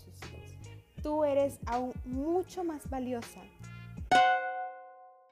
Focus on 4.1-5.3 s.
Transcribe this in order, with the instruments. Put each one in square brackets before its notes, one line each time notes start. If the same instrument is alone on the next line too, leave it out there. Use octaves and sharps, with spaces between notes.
[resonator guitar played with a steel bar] C5 F#5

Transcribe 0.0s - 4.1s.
sus hijos. Tú eres aún mucho más valiosa